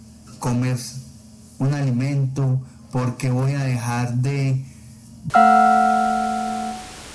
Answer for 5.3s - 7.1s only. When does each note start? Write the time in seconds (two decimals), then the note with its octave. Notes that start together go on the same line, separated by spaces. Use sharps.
5.34 A3 F5 F#5 E6 F6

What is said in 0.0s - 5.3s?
comer un alimento, porque voy a dejar de